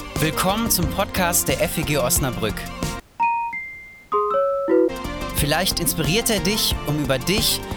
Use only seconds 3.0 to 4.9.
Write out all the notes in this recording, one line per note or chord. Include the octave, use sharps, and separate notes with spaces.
A#5 D#7
C7
G#4 C6 D#6
C#5 E6
E4 F#4 B4